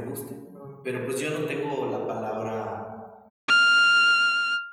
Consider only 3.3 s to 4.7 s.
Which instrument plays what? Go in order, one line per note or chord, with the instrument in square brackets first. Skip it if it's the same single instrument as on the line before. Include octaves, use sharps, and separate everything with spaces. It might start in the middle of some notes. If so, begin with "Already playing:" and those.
[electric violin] F6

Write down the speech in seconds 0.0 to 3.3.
guste, pero pues yo no tengo la palabra